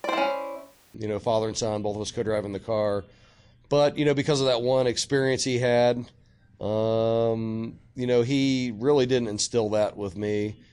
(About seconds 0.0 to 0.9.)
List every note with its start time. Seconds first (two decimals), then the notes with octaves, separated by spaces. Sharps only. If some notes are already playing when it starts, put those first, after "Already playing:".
0.04 D5
0.09 C5
0.13 E4
0.18 C#4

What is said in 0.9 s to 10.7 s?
You know, father and son, both of us co-driving the car. But, you know, because of that one experience he had, um, you know, he really didn't instill that with me.